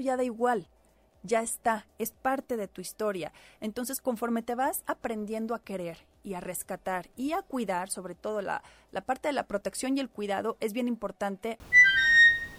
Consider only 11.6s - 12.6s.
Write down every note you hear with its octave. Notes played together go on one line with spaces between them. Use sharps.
B6
G6
A#6